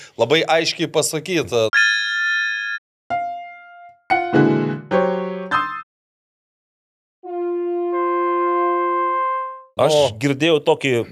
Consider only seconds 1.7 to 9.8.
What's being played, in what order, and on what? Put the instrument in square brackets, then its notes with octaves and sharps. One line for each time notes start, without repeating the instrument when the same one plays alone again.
[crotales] F6 G#6 A6 D#7
[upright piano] F5
F4 F#5 C#7
A#2 D3 E3 G#3 E4 F#4
F#3 G4 C5 C#5
C6 D#6 E6 G6 A6
[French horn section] F4
[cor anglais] C5